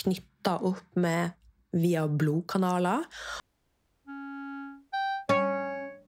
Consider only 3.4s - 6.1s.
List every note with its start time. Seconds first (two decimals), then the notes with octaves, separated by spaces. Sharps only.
4.07 C#4
4.93 G5
5.29 C#4 C#5